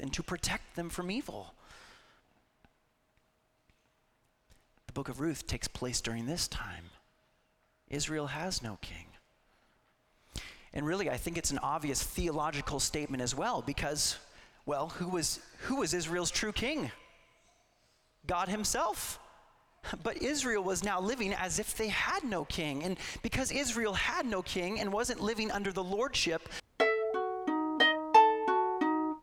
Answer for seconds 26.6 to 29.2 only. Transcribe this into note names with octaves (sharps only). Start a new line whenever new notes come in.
A4 E5
F#4
D#4
D#4 D#5
A4 A5
F#4
D#4